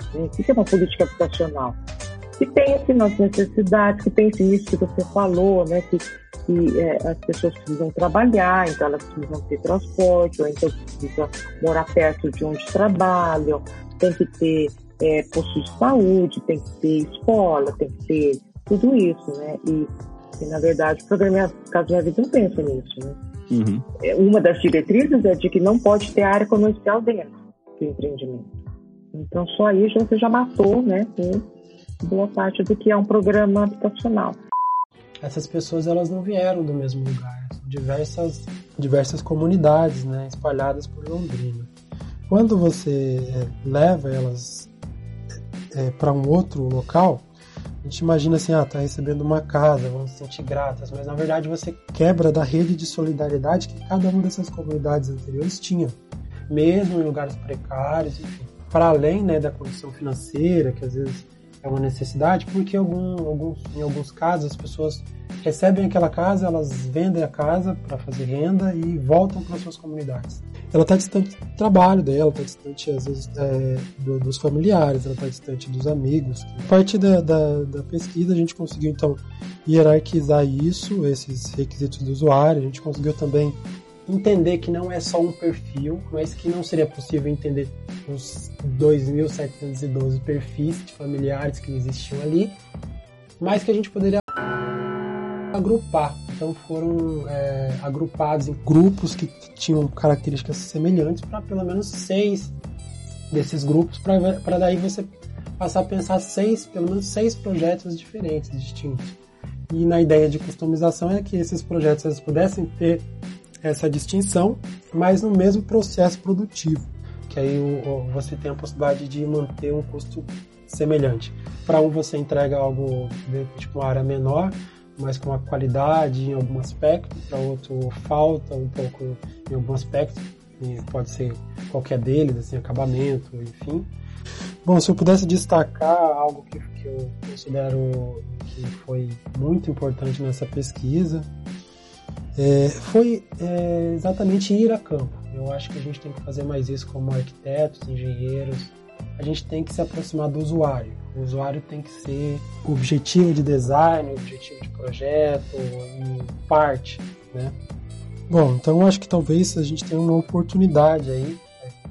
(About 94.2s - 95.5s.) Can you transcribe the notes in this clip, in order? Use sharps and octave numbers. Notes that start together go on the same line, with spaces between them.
E6
C#2 B2 G#3 F#6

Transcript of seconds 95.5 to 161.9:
agrupar. Então foram é, agrupados em grupos que tinham características semelhantes para pelo menos seis desses grupos, para daí você passar a pensar seis, pelo menos seis projetos diferentes, distintos. E na ideia de customização é que esses projetos eles pudessem ter essa distinção, mas no mesmo processo produtivo, que aí você tem a possibilidade de manter um custo semelhante. Para um você entrega algo de tipo uma área menor, mas com uma qualidade em algum aspecto, para outro falta um pouco em algum aspecto, pode ser qualquer deles, assim, acabamento, enfim. Bom, se eu pudesse destacar algo que, que eu considero que foi muito importante nessa pesquisa, é, foi é, exatamente ir a campo. Eu acho que a gente tem que fazer mais isso como arquitetos, engenheiros. A gente tem que se aproximar do usuário. O usuário tem que ser objetivo de design, objetivo de projeto, parte, né? Bom, então acho que talvez a gente tenha uma oportunidade aí né,